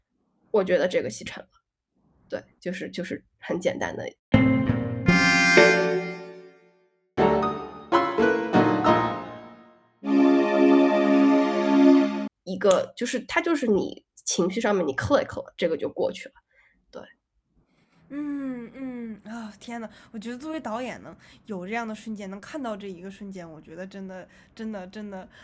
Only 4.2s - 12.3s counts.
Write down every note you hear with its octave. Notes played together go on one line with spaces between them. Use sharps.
A2 C3 F#3 C4
G2 A#2
F3 F#3 C#4 F4 G4
F#4 A4 D5
D2 F#3 G3 D4 A4 A#5
D#6
F4 C#5 B5 C6 E6
A3 A#3 E4 B4
A#2 D3 F#3 D#4 F#4
A#1 F4 D#5 A#5 E6
G#3 C#4 F4 D#5 A5 D6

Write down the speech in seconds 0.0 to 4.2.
我觉得这个戏成了。对，就是就是很简单的。